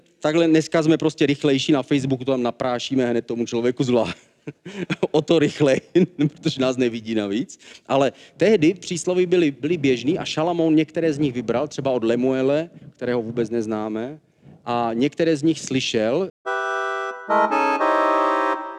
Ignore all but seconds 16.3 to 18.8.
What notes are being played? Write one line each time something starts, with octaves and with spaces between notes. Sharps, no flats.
G4 B4 E5
G#3 A3 E4 A#4 D#5
C#4 D#4 G#4 A4 G#5 A5
D#4 E4 G4 C5 C#5 D#5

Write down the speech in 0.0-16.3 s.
takhle dneska jsme prostě rychlejší na Facebooku, to tam naprášíme hned tomu člověku zlá. o to rychleji, protože nás nevidí navíc. Ale tehdy příslovy byly, byly běžný a Šalamoun některé z nich vybral, třeba od Lemuele, kterého vůbec neznáme, a některé z nich slyšel.